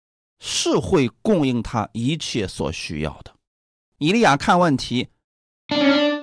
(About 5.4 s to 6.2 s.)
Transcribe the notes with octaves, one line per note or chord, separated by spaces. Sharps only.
D4
C#4
D4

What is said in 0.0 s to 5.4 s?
是会供应他一切所需要的。以利亚看问题，